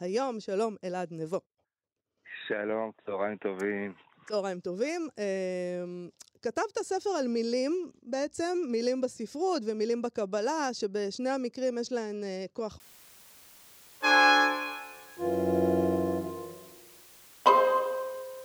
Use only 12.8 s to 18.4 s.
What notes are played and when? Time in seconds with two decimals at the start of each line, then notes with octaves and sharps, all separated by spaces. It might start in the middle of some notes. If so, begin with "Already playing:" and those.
14.03 D4 F#4 A4 C5 G#5
15.17 F#2 E3 F4
17.46 G#4 C5 B5